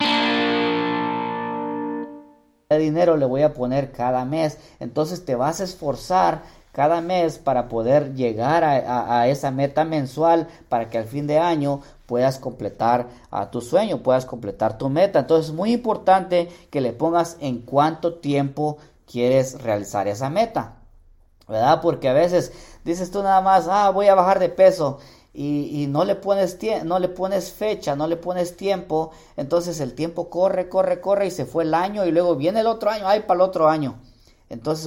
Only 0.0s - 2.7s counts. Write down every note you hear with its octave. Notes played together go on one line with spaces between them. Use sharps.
A#3 D4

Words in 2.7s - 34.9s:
de dinero le voy a poner cada mes. Entonces te vas a esforzar cada mes para poder llegar a, esa meta mensual para que al fin de año puedas completar a tu sueño, puedas completar tu meta. Entonces es muy importante que le pongas en cuánto tiempo quieres realizar esa meta. ¿Verdad? Porque a veces dices tú nada más, ah, voy a bajar de peso y, no, le pones no le pones fecha, no le pones tiempo, entonces el tiempo corre, corre, corre y se fue el año y luego viene el otro año, ay, para el otro año. Entonces